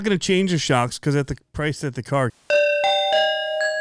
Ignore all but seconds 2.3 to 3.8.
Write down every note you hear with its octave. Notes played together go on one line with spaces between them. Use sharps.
D5
G5
D#5
G#6